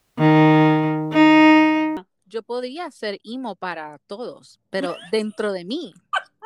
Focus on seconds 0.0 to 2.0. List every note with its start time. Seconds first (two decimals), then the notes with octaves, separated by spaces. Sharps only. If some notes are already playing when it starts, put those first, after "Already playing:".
0.19 D#3
1.13 D#4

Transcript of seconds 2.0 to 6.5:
yo podía ser emo para todos, pero dentro de mí,